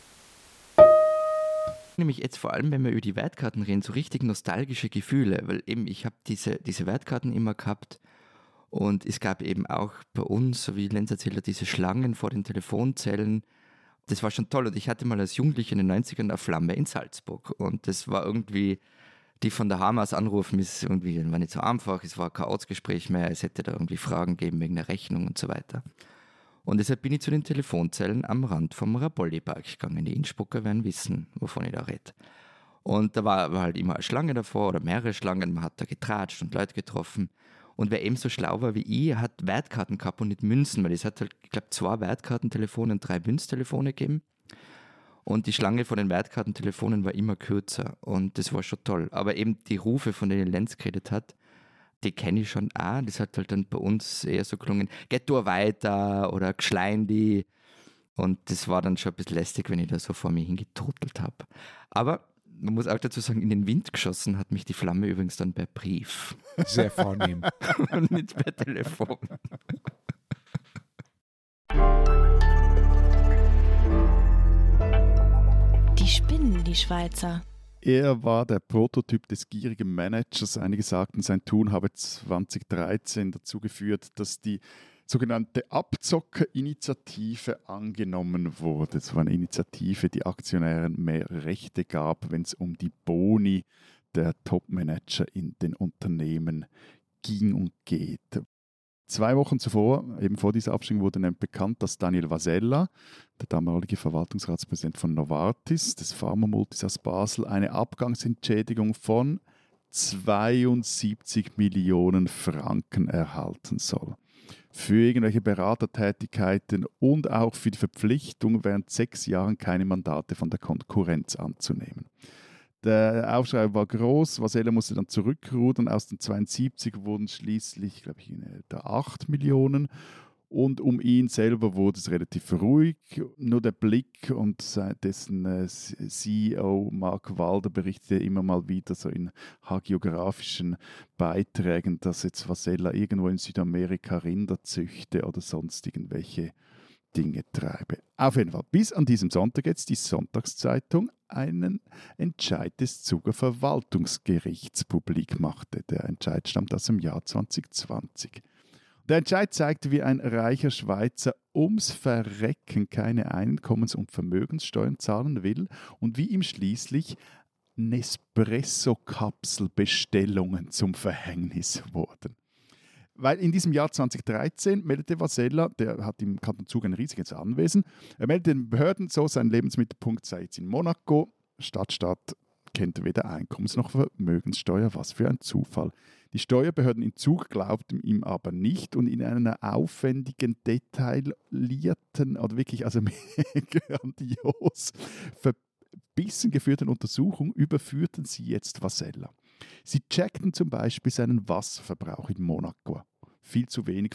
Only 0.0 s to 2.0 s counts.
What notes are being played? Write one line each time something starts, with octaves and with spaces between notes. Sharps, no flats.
D#5